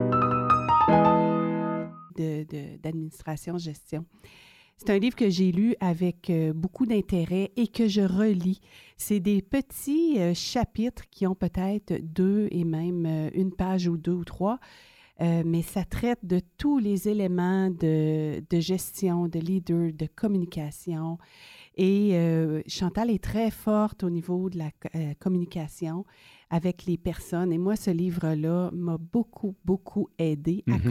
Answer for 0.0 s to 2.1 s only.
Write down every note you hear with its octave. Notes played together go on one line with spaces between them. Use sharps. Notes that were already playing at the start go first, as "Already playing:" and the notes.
Already playing: B2 G3 B3 D#4
E6
D#6
E6
D#6
A#5
A5
E3 G#3 B3 G#5
A5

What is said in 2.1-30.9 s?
de- de- d'administration-gestion. C'est un livre que j'ai lu avec euh, beaucoup d'intérêt et que je relis. C'est des petits euh, chapitres qui ont peut-être deux et même euh, une page ou deux ou trois, euh, mais ça traite de tous les éléments de, de gestion, de leader, de communication. Et euh, Chantal est très forte au niveau de la euh, communication avec les personnes. Et moi, ce livre-là m'a beaucoup, beaucoup aidé à Mhm.